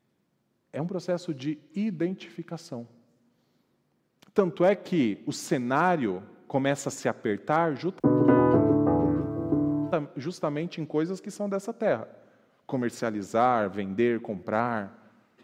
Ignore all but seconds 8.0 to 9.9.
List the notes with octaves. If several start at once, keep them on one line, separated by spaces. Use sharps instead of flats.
B2 D3 B3
D3
B2 B3
E2
A2 D3 A3
D3
E2
D3
D3
E2
D3